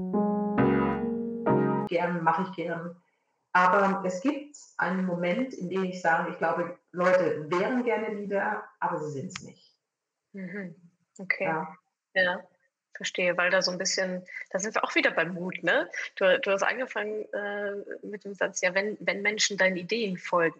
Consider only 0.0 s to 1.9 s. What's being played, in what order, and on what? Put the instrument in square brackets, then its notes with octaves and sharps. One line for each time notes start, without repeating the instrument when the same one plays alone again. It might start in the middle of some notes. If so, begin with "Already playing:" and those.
Already playing: [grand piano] F#3
G#3
[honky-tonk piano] C#2 C#3 F#3 [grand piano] A#3
[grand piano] A#3
[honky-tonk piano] C#3 F#3 D#4 A#4 [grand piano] G#3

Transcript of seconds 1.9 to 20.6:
gern, mache ich gern. Aber es gibt einen Moment, in dem ich sage, ich glaube, Leute wären gerne Leader, aber sie sind es nicht. Mhm. Okay. Ja. Ja, verstehe, weil da so ein bisschen, da sind wir auch wieder beim Mut, ne? Du, du hast angefangen äh, mit dem Satz, ja, wenn, wenn Menschen deinen Ideen folgen,